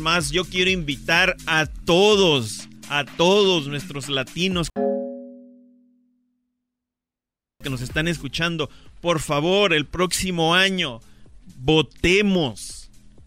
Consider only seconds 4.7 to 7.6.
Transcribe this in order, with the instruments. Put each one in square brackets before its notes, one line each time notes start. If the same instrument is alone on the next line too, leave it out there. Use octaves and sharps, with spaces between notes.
[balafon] G#3 B3 G#4 C#5 F5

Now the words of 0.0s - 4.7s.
más, yo quiero invitar a todos, a todos nuestros latinos